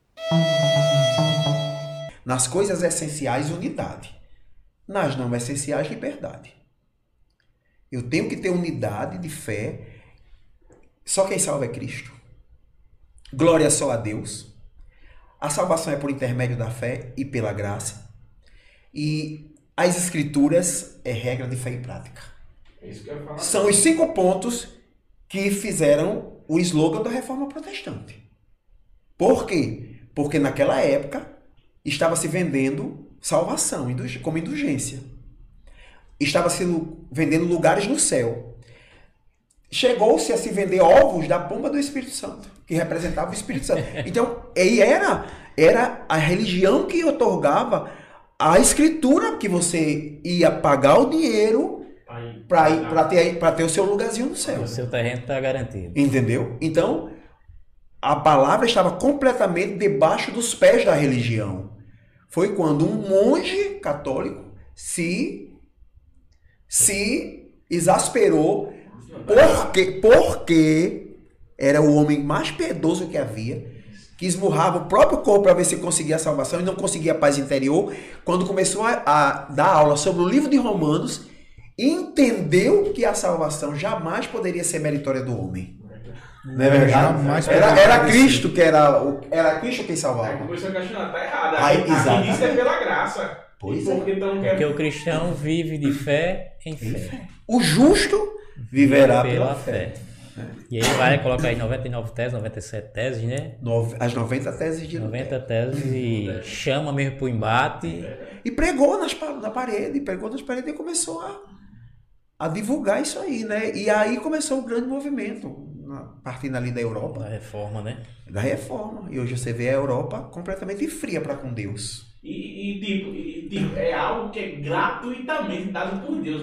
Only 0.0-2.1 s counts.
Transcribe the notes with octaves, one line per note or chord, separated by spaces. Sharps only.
E5
E3
D#3
D3
D3
D3
C#3
B2
D#3
D3
D3